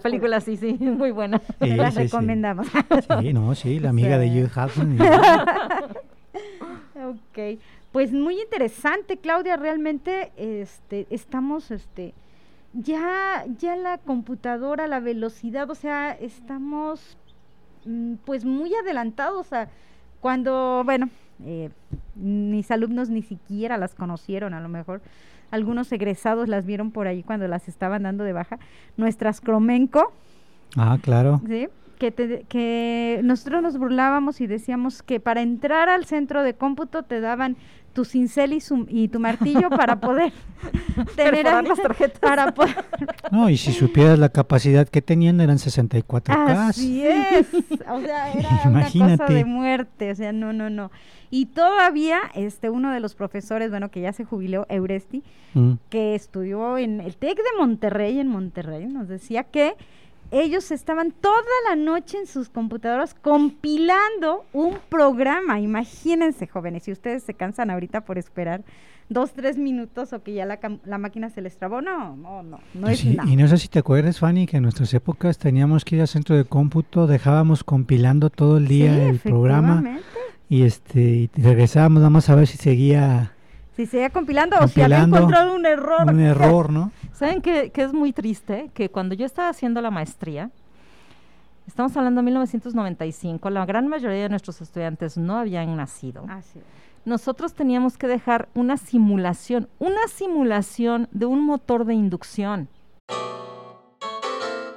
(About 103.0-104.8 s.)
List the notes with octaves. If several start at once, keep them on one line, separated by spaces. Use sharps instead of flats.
B2 F#3 A3 G4 D5 D#6
A3 C#5
C4 D4 G4 A4 B4 C#5
A#3 C4 E4 A4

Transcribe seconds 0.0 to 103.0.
película. sí, sí, muy buena. la recomendamos. Sí. no, sí, la amiga de Hugh Jackman. ok, pues muy interesante, Claudia, realmente este estamos este ya ya la computadora, la velocidad, o sea, estamos mm, pues muy adelantados a cuando, bueno, eh, mis alumnos ni siquiera las conocieron, a lo mejor algunos egresados las vieron por ahí cuando las estaban dando de baja. Nuestras Cromenco. Ah, claro. Sí, que, que nosotros nos burlábamos y decíamos que para entrar al centro de cómputo te daban tu cincel y, tu martillo para poder tener las tarjetas. Para poder no, y si supieras la capacidad que tenían eran 64K. Así es. O sea, era una cosa de muerte, o sea, no, no, no. Y todavía este uno de los profesores, bueno, que ya se jubiló, Euresti, mm. que estudió en el TEC de Monterrey en Monterrey, nos decía que ellos estaban toda la noche en sus computadoras compilando un programa. Imagínense, jóvenes, si ustedes se cansan ahorita por esperar dos, tres minutos o que ya la, la máquina se les trabó, no, no, no, no es nada. Y no sé si te acuerdas, Fanny, que en nuestras épocas teníamos que ir al centro de cómputo, dejábamos compilando todo el día el programa y este y regresábamos nada más a ver si seguía si seguía compilando, o si había encontrado un error. Un error, ¿no? ¿Saben que, es muy triste? Que cuando yo estaba haciendo la maestría, estamos hablando de 1995, la gran mayoría de nuestros estudiantes no habían nacido. Ah, Nosotros teníamos que dejar una simulación, una simulación de un motor de inducción,